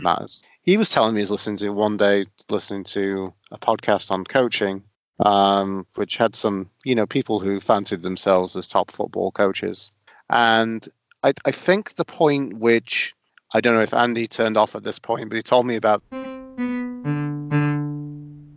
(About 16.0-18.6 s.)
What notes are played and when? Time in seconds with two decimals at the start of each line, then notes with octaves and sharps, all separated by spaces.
16.12 C4
16.58 B3
17.05 D3
17.51 D3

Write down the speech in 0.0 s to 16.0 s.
matters. He was telling me he's listening to one day listening to a podcast on coaching, um, which had some you know people who fancied themselves as top football coaches, and I, I think the point which I don't know if Andy turned off at this point, but he told me about